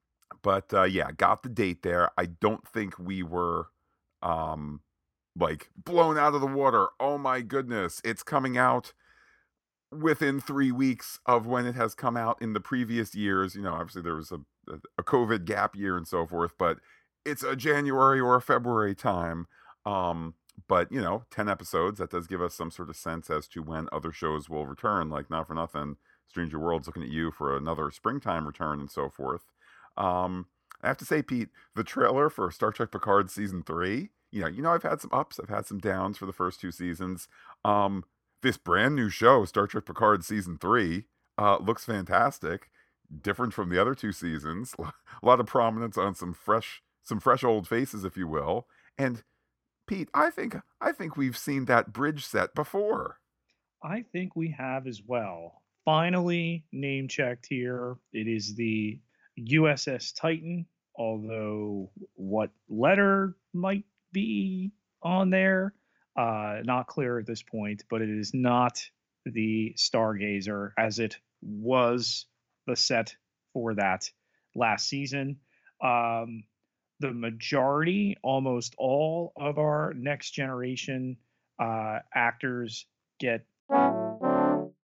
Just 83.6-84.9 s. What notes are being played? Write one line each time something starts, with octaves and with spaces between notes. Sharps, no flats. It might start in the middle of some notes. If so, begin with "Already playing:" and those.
A2 F#3 A3 B3 C#4
D3 F#3 A3 C4 D4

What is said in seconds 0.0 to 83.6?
but uh, yeah, got the date there. I don't think we were um like blown out of the water. Oh my goodness, it's coming out within 3 weeks of when it has come out in the previous years. You know, obviously there was a a COVID gap year and so forth, but it's a January or a February time. Um, but you know, ten episodes that does give us some sort of sense as to when other shows will return. Like not for nothing, Strange New Worlds looking at you for another springtime return and so forth. Um, I have to say, Pete, the trailer for Star Trek Picard season three. You know, you know, I've had some ups, I've had some downs for the first two seasons. Um, this brand new show, Star Trek Picard season three, uh, looks fantastic. Different from the other two seasons. A lot of prominence on some fresh, some fresh old faces, if you will. And Pete, I think I think we've seen that bridge set before. I think we have as well. Finally, name checked here. It is the USS Titan, although what letter might be on there, uh, not clear at this point, but it is not the Stargazer as it was the set for that last season. Um, the majority, almost all of our next generation uh, actors get